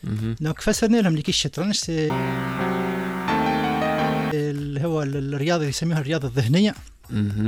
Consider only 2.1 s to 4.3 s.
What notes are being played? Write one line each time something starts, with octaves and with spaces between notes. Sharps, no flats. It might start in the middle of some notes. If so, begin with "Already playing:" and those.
Already playing: C2 C3 F#3 A#5
C2 C3 F#3
D#2 D#3 A3 C4 A5
G5
F#5
D#5
D#2 D#3 A3 C4 G5